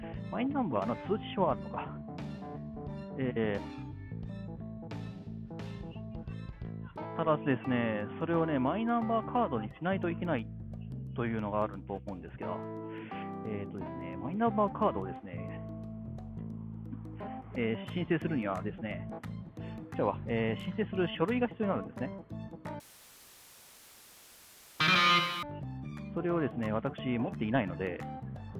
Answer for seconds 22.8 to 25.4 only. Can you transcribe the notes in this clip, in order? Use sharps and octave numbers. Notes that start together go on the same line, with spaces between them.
D#3
F#3
F3